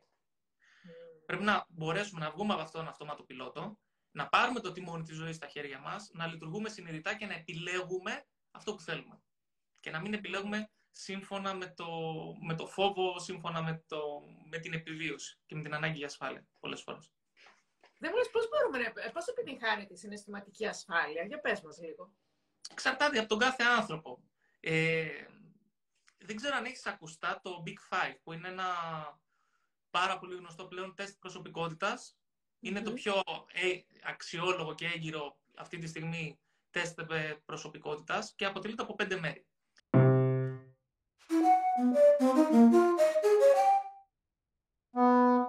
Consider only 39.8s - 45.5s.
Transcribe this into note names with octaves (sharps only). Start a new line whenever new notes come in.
C3
E4
F#5
B3
D5
C4
D#4
A#3
F4
D#5
G#4
C#5
G5
B3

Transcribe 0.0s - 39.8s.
Mm. Πρέπει να μπορέσουμε να βγούμε από αυτόν τον αυτόματο πιλότο, να πάρουμε το τιμόνι της ζωής στα χέρια μας, να λειτουργούμε συνειδητά και να επιλέγουμε αυτό που θέλουμε. Και να μην επιλέγουμε σύμφωνα με το, με το φόβο, σύμφωνα με, το, με την επιβίωση και με την ανάγκη για ασφάλεια πολλές φορές. Δεν μου λες πώς μπορούμε να... Πώς επιτυγχάνει τη συναισθηματική ασφάλεια; Για πες μας λίγο. Εξαρτάται από τον κάθε άνθρωπο. Ε, δεν ξέρω αν έχεις ακουστά το Big Five, που είναι ένα πάρα πολύ γνωστό πλέον τεστ προσωπικότητας. Είναι το πιο ε, αξιόλογο και έγκυρο αυτή τη στιγμή τεστ ε, προσωπικότητας και αποτελείται από πέντε μέρη.